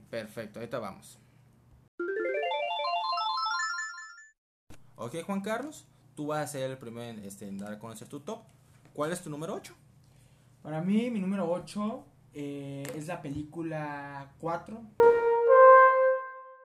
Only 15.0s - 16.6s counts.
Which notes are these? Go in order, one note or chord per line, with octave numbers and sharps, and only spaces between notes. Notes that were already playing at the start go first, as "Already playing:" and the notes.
Already playing: A#4
C5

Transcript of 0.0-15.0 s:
Perfecto, ahorita vamos. Ok, Juan Carlos, tú vas a ser el primero en, este, en dar a conocer tu top. ¿Cuál es tu número 8? Para mí, mi número 8 es la película 4,